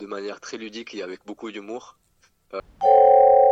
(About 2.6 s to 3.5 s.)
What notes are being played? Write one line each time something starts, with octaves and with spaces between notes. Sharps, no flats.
A4 C5 C#5 F#5 G5